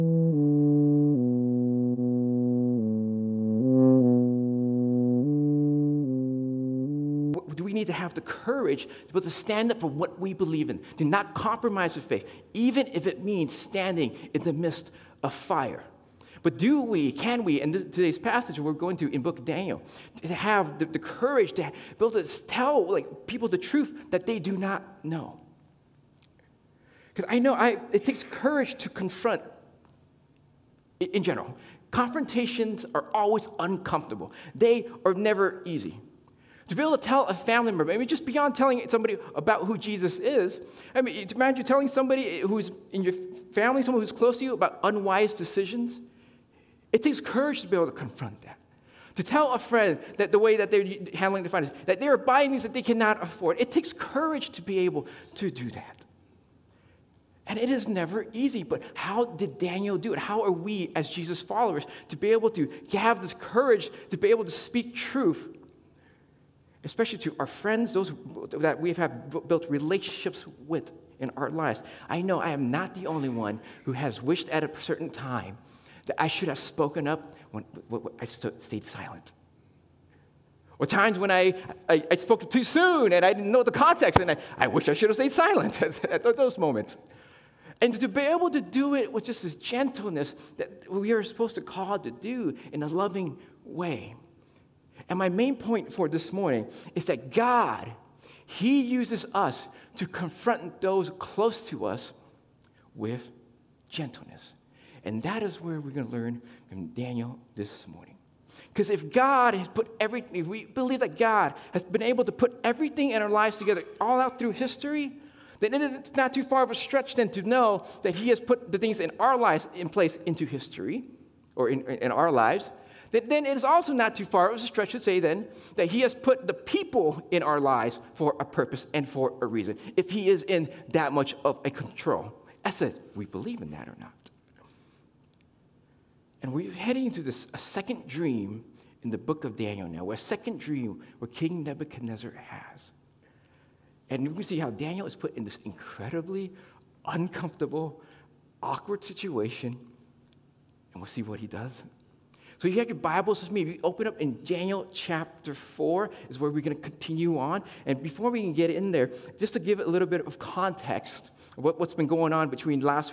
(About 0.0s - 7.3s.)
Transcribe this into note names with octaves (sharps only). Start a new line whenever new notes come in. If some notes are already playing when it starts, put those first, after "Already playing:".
Already playing: E3
D3
B2
B2
A2
C3
B2
D3
C3
D3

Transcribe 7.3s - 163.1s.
w- we need to have the courage to be able to stand up for what we believe in, to not compromise with faith, even if it means standing in the midst of fire. But do we, can we, in this, today's passage we're going to in book Daniel, to have the, the courage to be able to tell like, people the truth that they do not know? Because I know I, it takes courage to confront, in general. Confrontations are always uncomfortable, they are never easy. To be able to tell a family member, I mean, just beyond telling somebody about who Jesus is, I mean, imagine telling somebody who's in your family, someone who's close to you, about unwise decisions. It takes courage to be able to confront that. To tell a friend that the way that they're handling the finances, that they're buying things that they cannot afford. It takes courage to be able to do that. And it is never easy, but how did Daniel do it? How are we, as Jesus followers, to be able to have this courage to be able to speak truth, especially to our friends, those that we have built relationships with in our lives? I know I am not the only one who has wished at a certain time that I should have spoken up when, when I stayed silent. Or times when I, I, I, spoke too soon and I didn't know the context, and I, I wish I should have stayed silent at those moments. And to be able to do it with just this gentleness that we are supposed to call to do in a loving way. And my main point for this morning is that God, He uses us to confront those close to us with gentleness. And that is where we're going to learn from Daniel this morning. Because if God has put everything, if we believe that God has been able to put everything in our lives together all out through history, then it's not too far of a stretch then to know that He has put the things in our lives in place into history or in, in our lives. Then it is also not too far of a stretch to say then that He has put the people in our lives for a purpose and for a reason. If He is in that much of a control, as says, we believe in that or not. And we're heading into this a second dream in the book of Daniel now, a second dream where King Nebuchadnezzar has. And you can see how Daniel is put in this incredibly uncomfortable, awkward situation. And we'll see what he does. So if you have your Bibles with me, if you open up in Daniel chapter 4 is where we're going to continue on. And before we can get in there, just to give it a little bit of context of what, has been going on between last